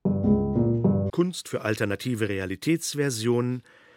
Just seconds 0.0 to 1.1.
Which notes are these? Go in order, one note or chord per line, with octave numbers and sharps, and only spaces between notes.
G2
C#2
A#2
G2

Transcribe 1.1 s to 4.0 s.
Kunst für alternative Realitätsversionen,